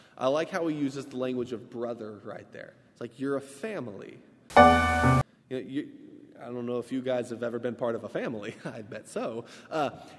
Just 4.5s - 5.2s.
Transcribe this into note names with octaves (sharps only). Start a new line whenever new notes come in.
E2 D5 F#5
C3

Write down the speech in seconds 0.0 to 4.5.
I like how he uses the language of brother right there. It's like you're a family.